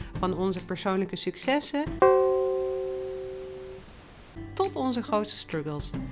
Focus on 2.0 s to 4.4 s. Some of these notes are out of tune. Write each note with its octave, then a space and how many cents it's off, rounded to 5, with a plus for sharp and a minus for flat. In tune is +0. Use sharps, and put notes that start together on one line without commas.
F#4 +45 C5 +0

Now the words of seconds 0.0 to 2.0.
van onze persoonlijke successen